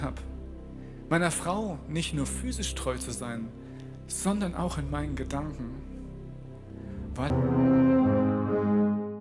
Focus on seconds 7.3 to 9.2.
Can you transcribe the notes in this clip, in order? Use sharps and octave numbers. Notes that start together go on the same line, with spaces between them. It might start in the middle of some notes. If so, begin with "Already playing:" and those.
Already playing: E2 C3
C4
G#2
G#3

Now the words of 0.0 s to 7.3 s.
habe, meiner Frau nicht nur physisch treu zu sein, sondern auch in meinen Gedanken, war